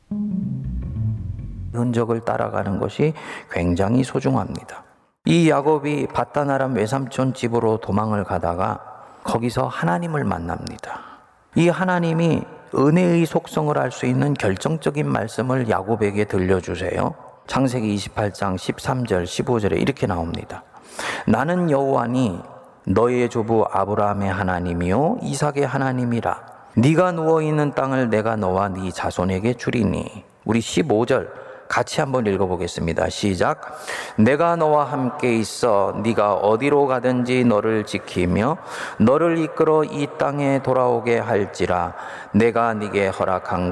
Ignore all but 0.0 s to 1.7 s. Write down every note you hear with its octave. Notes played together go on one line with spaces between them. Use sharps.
G#3
F#3
C3
A#1
D#1
A2
F1
F#1